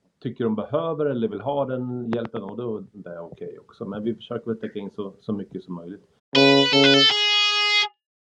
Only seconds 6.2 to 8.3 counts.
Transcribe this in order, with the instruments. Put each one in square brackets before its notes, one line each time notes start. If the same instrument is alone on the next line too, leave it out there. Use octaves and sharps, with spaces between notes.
[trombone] C#3 [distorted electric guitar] B4
[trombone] C#3 [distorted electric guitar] A4
[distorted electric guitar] B4
A4
G#4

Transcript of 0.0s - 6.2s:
tycker de behöver eller vill ha den hjälpen och då det är okej okay också. Men vi försöker väl täcka in så, så mycket som möjligt.